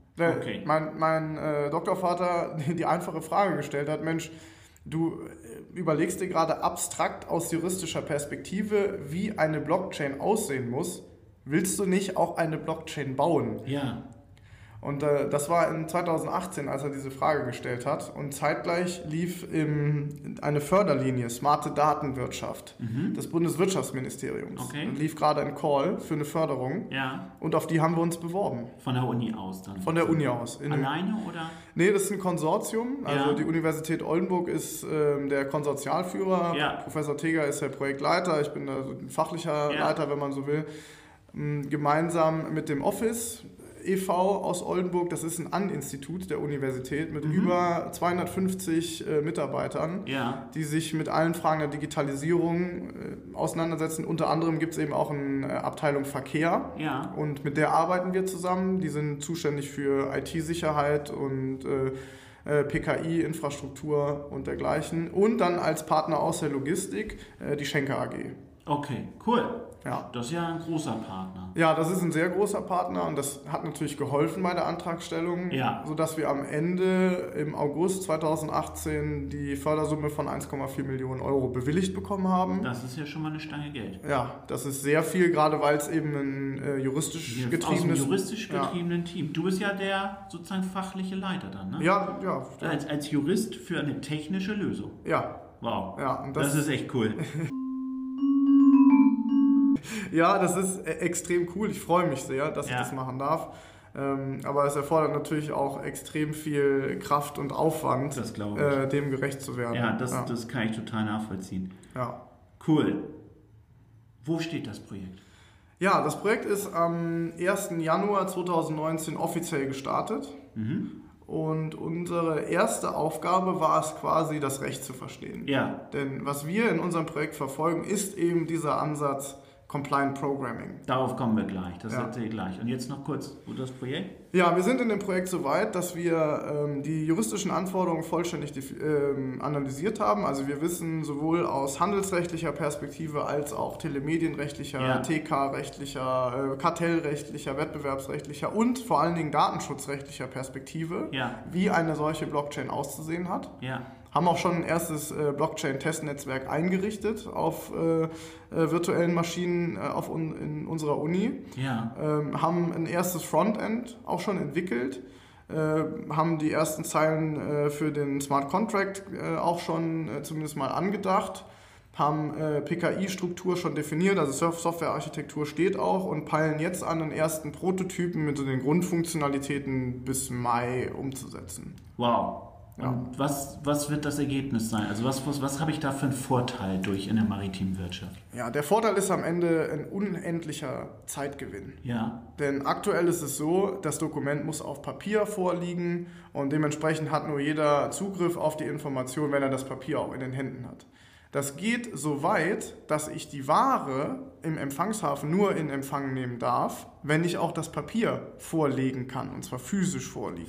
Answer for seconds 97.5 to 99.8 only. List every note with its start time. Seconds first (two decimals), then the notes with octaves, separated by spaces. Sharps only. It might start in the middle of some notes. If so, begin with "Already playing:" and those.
Already playing: C4
98.18 C#4
98.47 C#4
98.60 C4
98.73 B3
98.90 A3
99.01 A#3
99.29 C#4
99.56 D#4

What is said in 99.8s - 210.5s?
ja, das ist e- extrem cool. Ich freue mich sehr, dass ja. ich das machen darf. Ähm, aber es erfordert natürlich auch extrem viel Kraft und Aufwand, äh, dem gerecht zu werden. Ja das, ja, das kann ich total nachvollziehen. Ja. Cool. Wo steht das Projekt? Ja, das Projekt ist am 1. Januar 2019 offiziell gestartet. Und unsere erste Aufgabe war es quasi, das Recht zu verstehen. Ja. Denn was wir in unserem Projekt verfolgen, ist eben dieser Ansatz Compliant Programming. Darauf kommen wir gleich. Das Ja. erzähle ich gleich. Und jetzt noch kurz das Projekt. Ja, wir sind in dem Projekt so weit, dass wir ähm, die juristischen Anforderungen vollständig ähm, analysiert haben. Also wir wissen sowohl aus handelsrechtlicher Perspektive als auch telemedienrechtlicher, Ja. TK-rechtlicher, äh, kartellrechtlicher, wettbewerbsrechtlicher und vor allen Dingen datenschutzrechtlicher Perspektive, Ja. wie eine solche Blockchain auszusehen hat. Ja. Haben auch schon ein erstes äh, Blockchain-Testnetzwerk eingerichtet auf äh, äh, virtuellen Maschinen äh, auf un in unserer Uni Ja. ähm, haben ein erstes Frontend auch schon entwickelt, äh, haben die ersten Zeilen äh, für den Smart Contract auch schon zumindest mal angedacht, haben äh, PKI-Struktur schon definiert, also Softwarearchitektur steht auch und peilen jetzt an, den ersten Prototypen mit so den Grundfunktionalitäten bis Mai umzusetzen. Wow. Ja. Und was, was wird das Ergebnis sein? Also was, was, was habe ich da für einen Vorteil durch in der maritimen Wirtschaft? Ja, der Vorteil ist am Ende ein unendlicher Zeitgewinn. Ja. Denn aktuell ist es so, das Dokument muss auf Papier vorliegen und dementsprechend hat nur jeder Zugriff auf die Information, wenn er das Papier auch in den Händen hat. Das geht so weit, dass ich die Ware im Empfangshafen nur in Empfang nehmen darf, wenn ich auch das Papier vorlegen kann, und zwar physisch vorliegen.